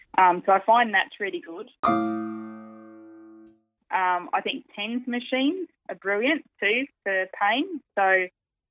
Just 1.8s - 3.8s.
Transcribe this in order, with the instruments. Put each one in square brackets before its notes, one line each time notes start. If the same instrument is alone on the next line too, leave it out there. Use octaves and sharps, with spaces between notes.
[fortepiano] A2 F5 D6 D#6